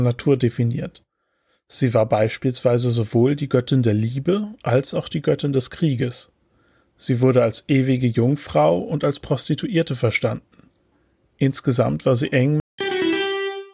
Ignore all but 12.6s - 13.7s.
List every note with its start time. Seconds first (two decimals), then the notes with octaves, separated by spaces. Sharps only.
12.80 G4
12.91 F#4
13.02 E4
13.13 G4